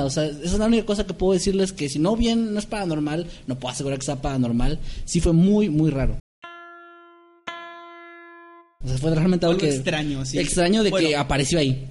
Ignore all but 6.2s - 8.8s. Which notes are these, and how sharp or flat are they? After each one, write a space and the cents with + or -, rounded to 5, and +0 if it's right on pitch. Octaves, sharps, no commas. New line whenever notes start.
F4 -30
F4 -40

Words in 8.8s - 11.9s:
O sea, fue realmente algo, Algo que... extraño, sí. Extraño de que apareció ahí.